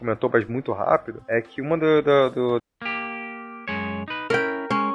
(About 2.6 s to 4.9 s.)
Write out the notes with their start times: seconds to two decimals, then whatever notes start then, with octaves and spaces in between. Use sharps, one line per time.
2.82 A#3 G4
3.68 F#2 G#3 C#5
4.08 D#4 B4
4.30 C#4 E4 A#4 G5
4.70 G#3 C#4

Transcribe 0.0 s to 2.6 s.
comentou, mas muito rápido, é que uma do, do, do,